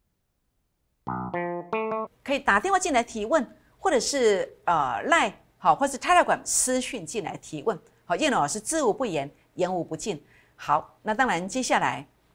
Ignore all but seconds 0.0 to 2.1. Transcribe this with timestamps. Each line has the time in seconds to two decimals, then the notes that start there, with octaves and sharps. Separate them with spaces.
1.07 B1
1.34 F3
1.73 A3
1.91 A3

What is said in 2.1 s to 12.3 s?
可以打电话进来提问，或者是呃赖好，或是 Telegram 私讯进来提问。好，叶老师知无不言，言无不尽。好，那当然接下来，